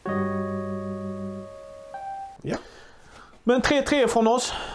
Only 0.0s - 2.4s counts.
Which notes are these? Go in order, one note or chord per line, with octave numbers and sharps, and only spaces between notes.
G2 G3 F#4 C#5 D#5
G5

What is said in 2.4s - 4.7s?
Ja. Men 3-3 från oss